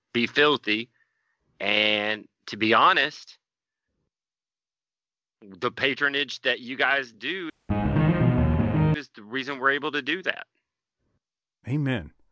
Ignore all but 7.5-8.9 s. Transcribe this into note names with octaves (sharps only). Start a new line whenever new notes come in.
G#2
C#2
D#3
F3
B2
D#2
G#2
D#3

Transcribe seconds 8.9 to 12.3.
is the reason we're able to do that. Amen.